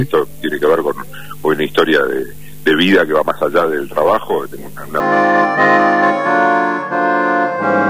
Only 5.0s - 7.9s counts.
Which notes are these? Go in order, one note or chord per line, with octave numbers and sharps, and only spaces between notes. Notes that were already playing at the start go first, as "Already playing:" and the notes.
Already playing: D#3 G#3 C4 F4
D5
D5
D#3 G#3 C4 F4 D#5
D5
C#5
D3 F#3 A#3 D4 F4
D3 F#3 A#3 D4 F4 C5
G#2 E3 G3 A#3 C#4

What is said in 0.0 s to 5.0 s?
esto tiene que ver con, con una historia de, de, vida que va más allá del trabajo, tengo una, una